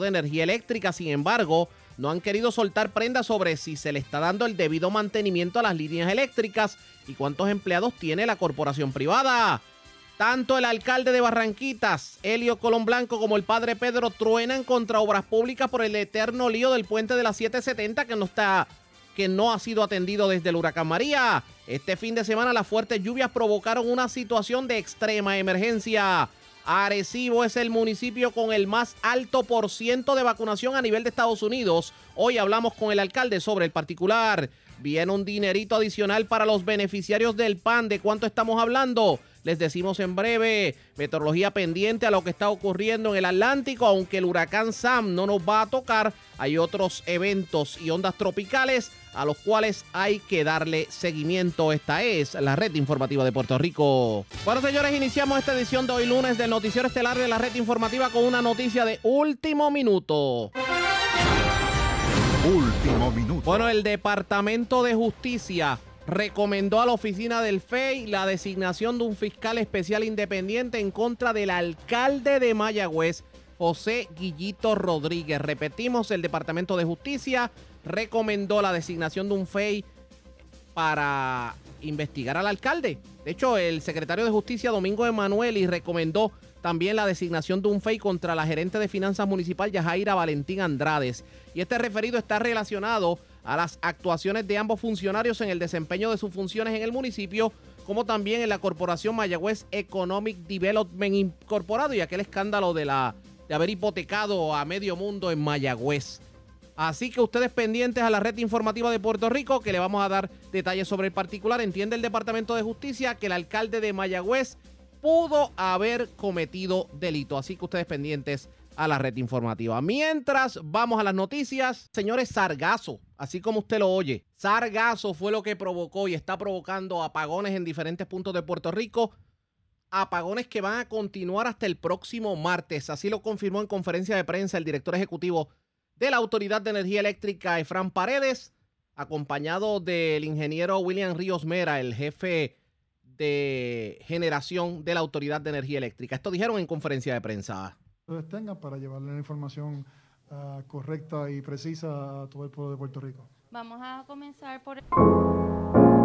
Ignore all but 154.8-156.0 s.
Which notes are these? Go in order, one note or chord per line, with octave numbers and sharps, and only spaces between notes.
C6
F2 E3 G#3 C#6
A#1 A#2 G#3 C#4 F4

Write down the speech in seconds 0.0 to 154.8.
de energía eléctrica. Sin embargo, no han querido soltar prenda sobre si se le está dando el debido mantenimiento a las líneas eléctricas y cuántos empleados tiene la corporación privada. Tanto el alcalde de Barranquitas, Helio Colón Blanco, como el padre Pedro truenan contra obras públicas por el eterno lío del puente de la 770 que no está que no ha sido atendido desde el huracán María. Este fin de semana las fuertes lluvias provocaron una situación de extrema emergencia. Arecibo es el municipio con el más alto por ciento de vacunación a nivel de Estados Unidos. Hoy hablamos con el alcalde sobre el particular. Viene un dinerito adicional para los beneficiarios del PAN. ¿De cuánto estamos hablando? Les decimos en breve. Meteorología pendiente a lo que está ocurriendo en el Atlántico. Aunque el huracán Sam no nos va a tocar, hay otros eventos y ondas tropicales a los cuales hay que darle seguimiento. Esta es la red informativa de Puerto Rico. Bueno, señores, iniciamos esta edición de hoy lunes del Noticiero Estelar de la red informativa con una noticia de último minuto. Último minuto. Bueno, el Departamento de Justicia recomendó a la oficina del FEI la designación de un fiscal especial independiente en contra del alcalde de Mayagüez, José Guillito Rodríguez. Repetimos, el Departamento de Justicia recomendó la designación de un FEI para investigar al alcalde. De hecho, el secretario de Justicia, Domingo Emanueli, recomendó también la designación de un FEI contra la gerente de finanzas municipal, Yajaira Valentín Andrades. Y este referido está relacionado a las actuaciones de ambos funcionarios en el desempeño de sus funciones en el municipio, como también en la corporación Mayagüez Economic Development Incorporado y aquel escándalo de, la, de haber hipotecado a medio mundo en Mayagüez. Así que ustedes pendientes a la red informativa de Puerto Rico, que le vamos a dar detalles sobre el particular. Entiende el Departamento de Justicia que el alcalde de Mayagüez pudo haber cometido delito. Así que ustedes pendientes a la red informativa. Mientras vamos a las noticias, señores, Sargazo, así como usted lo oye, Sargazo fue lo que provocó y está provocando apagones en diferentes puntos de Puerto Rico. Apagones que van a continuar hasta el próximo martes. Así lo confirmó en conferencia de prensa el director ejecutivo de la Autoridad de Energía Eléctrica, Efran Paredes, acompañado del ingeniero William Ríos Mera, el jefe de generación de la Autoridad de Energía Eléctrica. Esto dijeron en conferencia de prensa. ustedes tengan para llevarle la información ah, correcta y precisa a todo el pueblo de Puerto Rico. Vamos a comenzar por